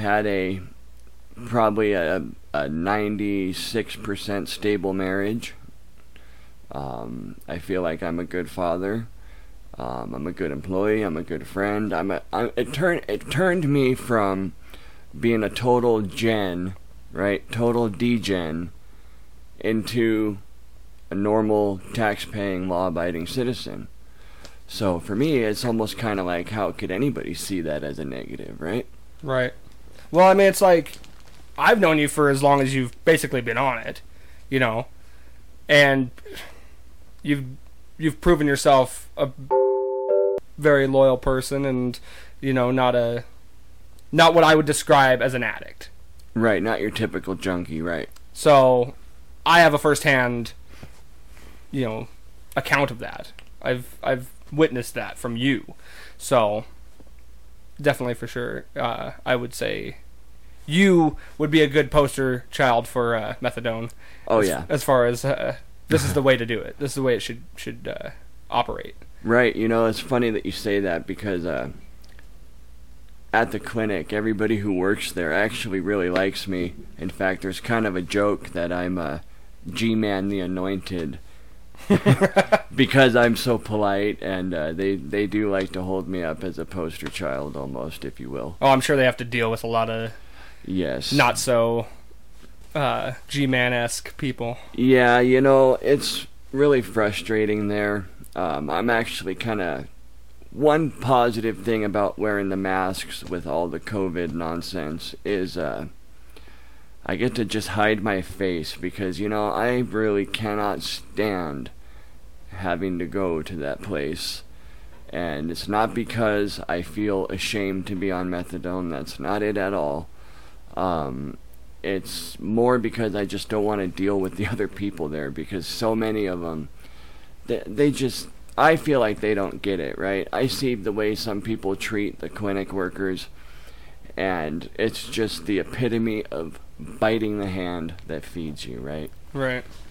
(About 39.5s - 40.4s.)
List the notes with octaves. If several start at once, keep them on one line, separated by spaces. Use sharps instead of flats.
G4 C5 A5
G4 B4 D5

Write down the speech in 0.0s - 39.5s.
had a probably a, a 96% stable marriage. Um, I feel like I'm a good father. Um, I'm a good employee. I'm a good friend. I'm a. I, it turned it turned me from being a total gen, right, total degen, into a normal tax-paying, law-abiding citizen. So for me, it's almost kind of like, how could anybody see that as a negative, right? Right. Well, I mean, it's like I've known you for as long as you've basically been on it, you know, and you've you've proven yourself a